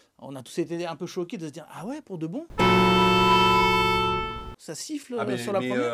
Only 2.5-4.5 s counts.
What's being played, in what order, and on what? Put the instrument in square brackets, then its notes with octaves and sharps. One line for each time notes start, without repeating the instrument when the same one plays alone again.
[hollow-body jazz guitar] A#2 F#3 [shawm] A4 [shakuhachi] B5